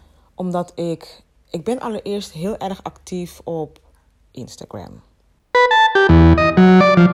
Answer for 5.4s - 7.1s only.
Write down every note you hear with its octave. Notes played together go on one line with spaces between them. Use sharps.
B4
A5
G4
E2
D#5
F#3
D5
F3